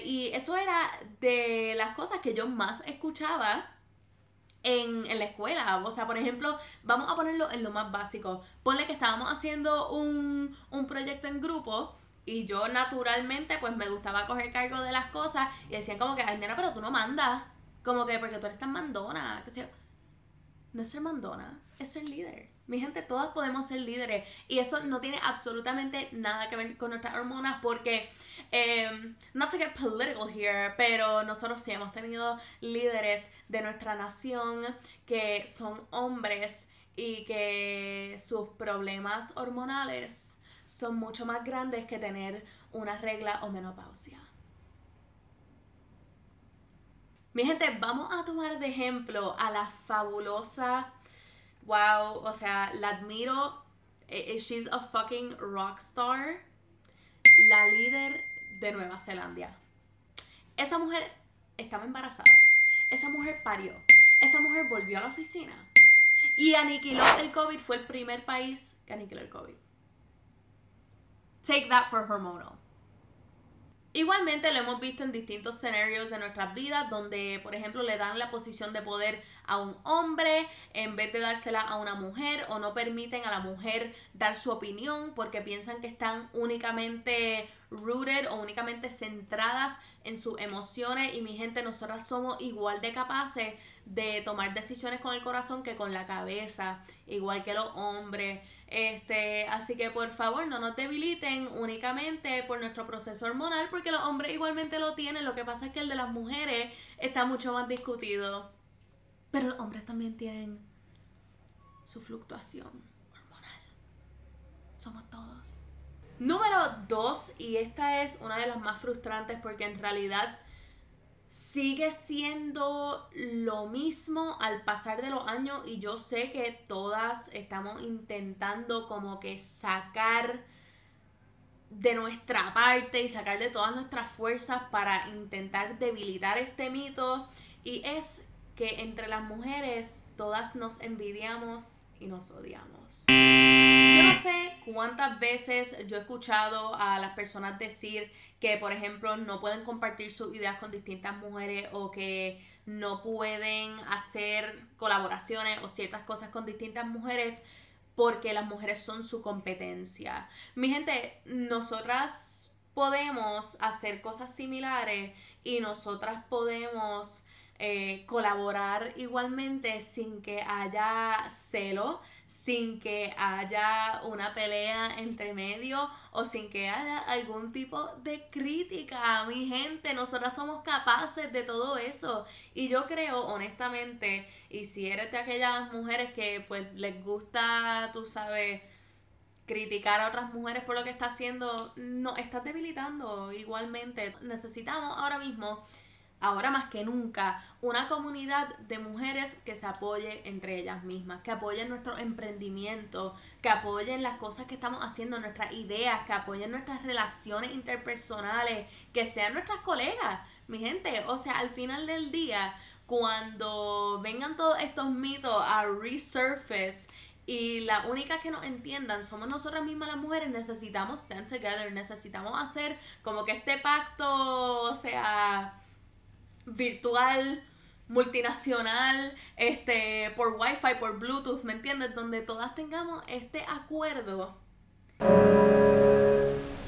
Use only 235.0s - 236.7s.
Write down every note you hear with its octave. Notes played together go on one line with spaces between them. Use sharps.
G#2 C#3 F#3 G3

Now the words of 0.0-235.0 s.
Y eso era de las cosas que yo más escuchaba en, la escuela. O sea, por ejemplo, vamos a ponerlo en lo más básico. Ponle que estábamos haciendo un, un proyecto en grupo y yo naturalmente pues me gustaba coger cargo de las cosas y decían como que, ay nena, pero tú no mandas. Como que porque tú eres tan mandona. Que no es ser mandona, es ser líder. Mi gente, todas podemos ser líderes. Y eso no tiene absolutamente nada que ver con nuestras hormonas porque, eh, not to get political here, pero nosotros sí hemos tenido líderes de nuestra nación que son hombres y que sus problemas hormonales son mucho más grandes que tener una regla o menopausia. Mi gente, vamos a tomar de ejemplo a la fabulosa, wow, o sea, la admiro, eh, eh, she's a fucking rock star, la líder de Nueva Zelanda. Esa mujer estaba embarazada. Esa mujer parió. Esa mujer volvió a la oficina. Y aniquiló el COVID. Fue el primer país que aniquiló el COVID. Take that for hormonal. Igualmente lo hemos visto en distintos escenarios de nuestras vidas donde, por ejemplo, le dan la posición de poder a un hombre en vez de dársela a una mujer o no permiten a la mujer dar su opinión porque piensan que están únicamente rooted o únicamente centradas en sus emociones y mi gente, nosotras somos igual de capaces de tomar decisiones con el corazón que con la cabeza, igual que los hombres. Este, así que por favor no nos debiliten únicamente por nuestro proceso hormonal porque los hombres igualmente lo tienen, lo que pasa es que el de las mujeres está mucho más discutido. Pero los hombres también tienen su fluctuación hormonal. Somos todos. Número dos, y esta es una de las más frustrantes porque en realidad sigue siendo lo mismo al pasar de los años y yo sé que todas estamos intentando como que sacar de nuestra parte y sacar de todas nuestras fuerzas para intentar debilitar este mito. Y es que entre las mujeres todas nos envidiamos y nos odiamos. Yo no sé cuántas veces yo he escuchado a las personas decir que, por ejemplo, no pueden compartir sus ideas con distintas mujeres o que no pueden hacer colaboraciones o ciertas cosas con distintas mujeres porque las mujeres son su competencia. Mi gente, nosotras podemos hacer cosas similares y nosotras podemos eh, colaborar igualmente sin que haya celo, sin que haya una pelea entre medio o sin que haya algún tipo de crítica. Mi gente, nosotras somos capaces de todo eso. Y yo creo, honestamente, y si eres de aquellas mujeres que pues les gusta, tú sabes, criticar a otras mujeres por lo que está haciendo, no, estás debilitando igualmente. Necesitamos ahora mismo ahora más que nunca, una comunidad de mujeres que se apoye entre ellas mismas, que apoyen nuestro emprendimiento, que apoyen las cosas que estamos haciendo, nuestras ideas, que apoyen nuestras relaciones interpersonales, que sean nuestras colegas, mi gente. O sea, al final del día, cuando vengan todos estos mitos a resurface y la única que nos entiendan somos nosotras mismas las mujeres, necesitamos stand together, necesitamos hacer como que este pacto, o sea, virtual, multinacional, este, por Wi-Fi, por Bluetooth, ¿me entiendes? Donde todas tengamos este acuerdo